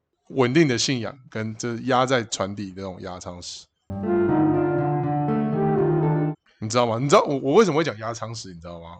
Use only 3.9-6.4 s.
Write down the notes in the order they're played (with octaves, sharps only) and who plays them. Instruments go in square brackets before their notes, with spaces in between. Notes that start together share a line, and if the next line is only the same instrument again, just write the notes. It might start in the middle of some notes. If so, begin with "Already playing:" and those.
Already playing: [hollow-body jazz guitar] G2
[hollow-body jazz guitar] A3 [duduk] F4
[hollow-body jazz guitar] D3 [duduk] D#4
[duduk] D#4
[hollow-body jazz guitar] D4 [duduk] F4
[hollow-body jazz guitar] D3
D3
A3
[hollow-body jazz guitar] D#3 [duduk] G4
[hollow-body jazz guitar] D#3 [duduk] F4
[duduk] D4 [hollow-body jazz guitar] A4